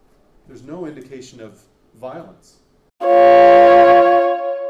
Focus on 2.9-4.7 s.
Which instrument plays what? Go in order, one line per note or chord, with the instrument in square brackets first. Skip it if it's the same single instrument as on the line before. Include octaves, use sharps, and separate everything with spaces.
[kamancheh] F4 C#5